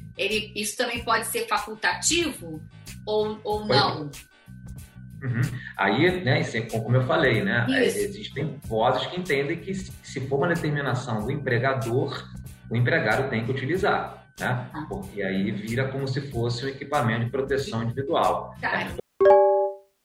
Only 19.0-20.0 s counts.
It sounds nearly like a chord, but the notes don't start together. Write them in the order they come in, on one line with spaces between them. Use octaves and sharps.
G4 D5 G#5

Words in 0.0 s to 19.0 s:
Ele, isso também pode ser facultativo ou, ou não? Uhum. Aí, né, como eu falei, né, existem vozes que entendem que se for uma determinação do empregador, o empregado tem que utilizar. Né? Ah. Porque aí vira como se fosse um equipamento de proteção individual.